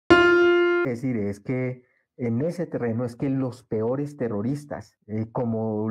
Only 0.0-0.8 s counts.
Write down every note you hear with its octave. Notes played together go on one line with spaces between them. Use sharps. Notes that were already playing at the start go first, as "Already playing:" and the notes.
F4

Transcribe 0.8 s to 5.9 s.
decir es que en ese terreno es que los peores terroristas, eh, como